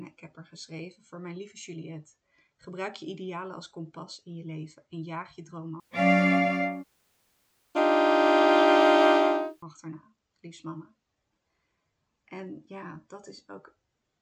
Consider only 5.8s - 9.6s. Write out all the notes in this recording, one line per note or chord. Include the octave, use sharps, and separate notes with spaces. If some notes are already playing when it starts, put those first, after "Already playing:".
F#3 C#4 D5 F5
D4 D#4 F4 G4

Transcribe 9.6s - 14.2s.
achterna. Liefst mama. En ja, dat is ook